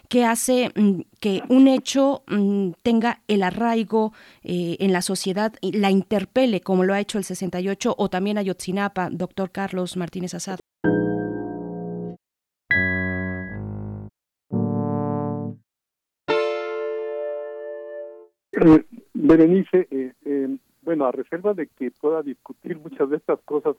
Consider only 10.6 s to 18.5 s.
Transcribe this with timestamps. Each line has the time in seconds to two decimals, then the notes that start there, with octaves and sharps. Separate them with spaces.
10.84 A#1 G#3 D#4 B4 G6
12.71 F#2 G#6 B6
13.49 G#1
14.52 A2 D3 F#3 A#3
16.28 F4 A4 D5